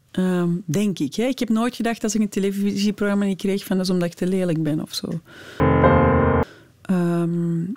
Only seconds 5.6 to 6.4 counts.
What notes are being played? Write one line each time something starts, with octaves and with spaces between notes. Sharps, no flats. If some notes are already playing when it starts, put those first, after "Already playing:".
Already playing: F1 D#3 C5
D#2 C5